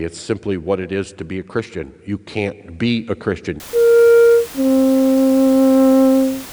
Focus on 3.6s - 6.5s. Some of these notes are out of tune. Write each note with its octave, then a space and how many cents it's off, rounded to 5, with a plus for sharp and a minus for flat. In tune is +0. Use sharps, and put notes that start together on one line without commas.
A#4 +5
C4 +20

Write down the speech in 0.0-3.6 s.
It's simply what it is to be a Christian. You can't be a Christian.